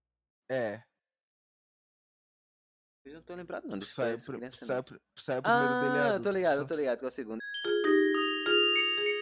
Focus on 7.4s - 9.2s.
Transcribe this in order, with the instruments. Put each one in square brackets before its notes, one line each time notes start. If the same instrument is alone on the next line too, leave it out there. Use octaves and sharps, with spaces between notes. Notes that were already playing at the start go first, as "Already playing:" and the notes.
Already playing: [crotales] G#6
G7
[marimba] F4 G#4
[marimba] D#4 G4 [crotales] A#6
[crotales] D#6
[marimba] F4 G#4 [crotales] F7
[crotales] C#7
[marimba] G#4
[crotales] C#7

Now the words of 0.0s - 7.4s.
É, Eu não tô lembrado não sai, criança, sai, não. sai o primeiro dele é Ah, eu tô ligado, eu tô ligado com o segundo.